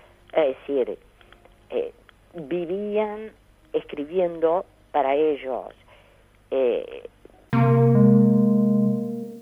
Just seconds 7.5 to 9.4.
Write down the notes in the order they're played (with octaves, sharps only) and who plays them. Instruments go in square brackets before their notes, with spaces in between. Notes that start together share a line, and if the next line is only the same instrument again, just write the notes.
[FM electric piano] C3 [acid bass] A#3
[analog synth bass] G#3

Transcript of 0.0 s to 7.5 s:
Es decir, eh, vivían escribiendo para ellos eh,